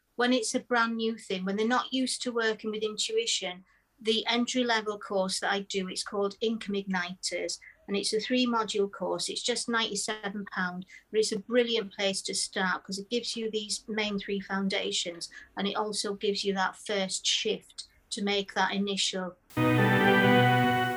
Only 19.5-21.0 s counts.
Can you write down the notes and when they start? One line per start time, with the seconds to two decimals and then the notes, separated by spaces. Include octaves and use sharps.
19.57 B2 D#4
19.78 G3 A4
20.00 B3 G4
20.23 B2 F#4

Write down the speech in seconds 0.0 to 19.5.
when it's a brand new thing, when they're not used to working with intuition, the entry level course that I do, it's called Income Igniters, and it's a three module course. It's just £97, but it's a brilliant place to start because it gives you these main three foundations and it also gives you that first shift to make that initial